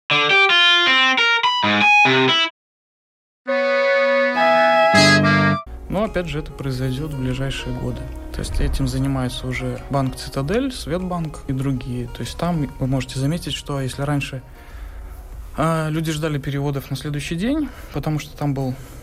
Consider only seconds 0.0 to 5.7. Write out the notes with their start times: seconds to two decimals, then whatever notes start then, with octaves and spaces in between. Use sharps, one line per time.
0.11 D3
0.31 G4
0.50 F4
0.87 C4
1.18 A#4
1.44 B5
1.64 G#2
1.82 G#5
2.05 C3
2.29 E4
3.49 B3 C#5
4.37 E5 G#5
4.94 G2 D3 G#4
5.24 A#3 D6